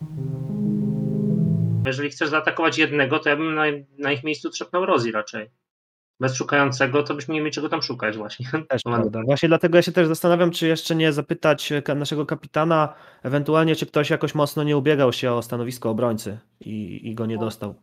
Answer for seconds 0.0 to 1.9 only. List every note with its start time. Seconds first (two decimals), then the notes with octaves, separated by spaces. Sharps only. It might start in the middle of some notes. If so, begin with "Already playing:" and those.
0.01 D#3
0.17 C3
0.33 C3
0.49 G#3
0.65 D#3
0.81 C3
0.97 C3
1.13 G#3
1.29 E3
1.45 A2
1.61 A2